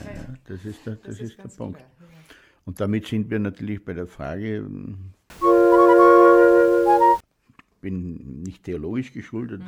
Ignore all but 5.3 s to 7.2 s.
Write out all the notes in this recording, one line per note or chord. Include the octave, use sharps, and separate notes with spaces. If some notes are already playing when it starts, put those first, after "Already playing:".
F4 A#4 C#5 C#6
B5
C#6
B5
C#6
G#5
A#5